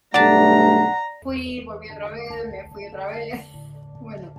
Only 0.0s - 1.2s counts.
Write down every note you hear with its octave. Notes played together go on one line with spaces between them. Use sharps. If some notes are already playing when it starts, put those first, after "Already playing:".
B1 G2 A3 D5 F#5 A5 A#5